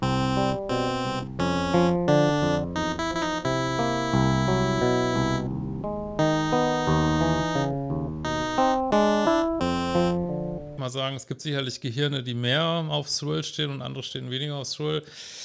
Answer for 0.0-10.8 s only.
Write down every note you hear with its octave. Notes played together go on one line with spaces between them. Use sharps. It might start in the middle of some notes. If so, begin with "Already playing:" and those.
C2 C4
G3
B2 C4
C2
F2 C#4
F3
D3 D4
F2
E2 D#4
E4
F3 E4
D#4
C3 E4
A#3
C2
F#3
B2
C2
D#2
G#3
D#3 D#4
B3
D#2
E3
C#3
D#2
B2 D#4
C4
G#3 D4
E4
F2 C4
F3
D3